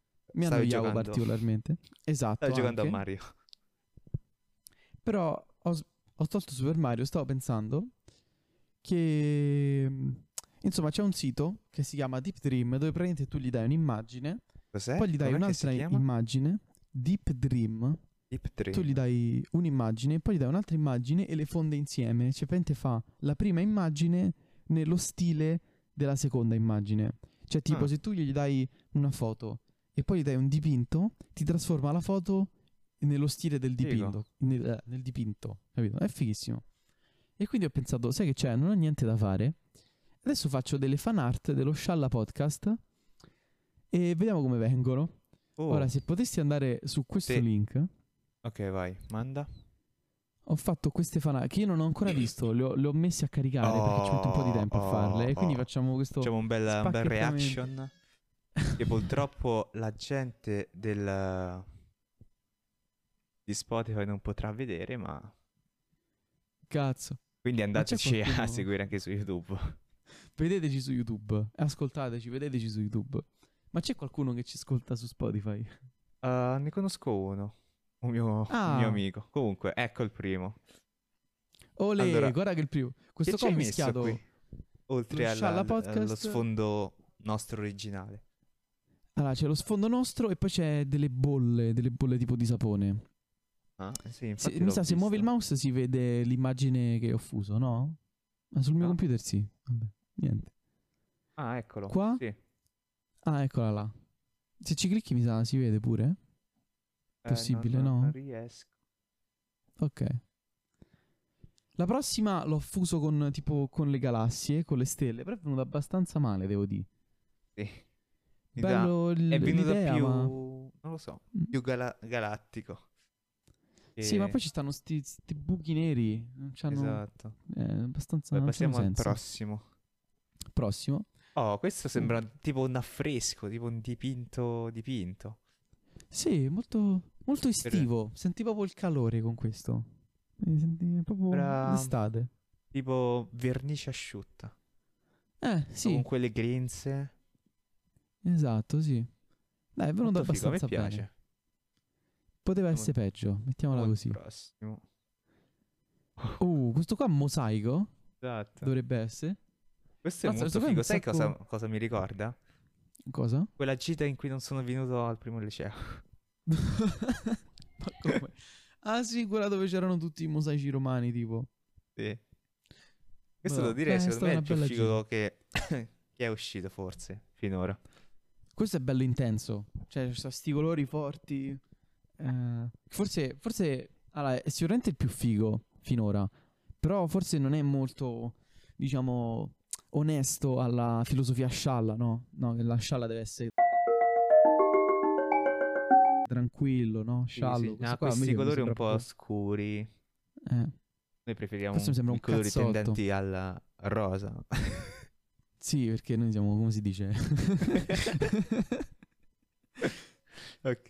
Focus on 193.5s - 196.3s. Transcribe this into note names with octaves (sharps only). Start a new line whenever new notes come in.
F5
F5
A#4
F5
F5
D#5
D#4
G4
G4
G4
D#4
C#5
G#5
C#5
C#5
C#5
C#4
G#5